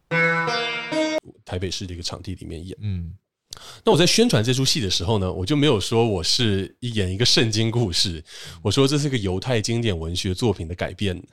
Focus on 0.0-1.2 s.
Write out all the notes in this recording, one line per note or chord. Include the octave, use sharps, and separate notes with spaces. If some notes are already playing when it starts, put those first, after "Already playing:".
E3
A#3
D#4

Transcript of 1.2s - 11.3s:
台北市的一个场地里面演，嗯。那我在宣传这出戏的时候呢，我就没有说我是演一个圣经故事，我说这是个犹太经典文学作品的改编。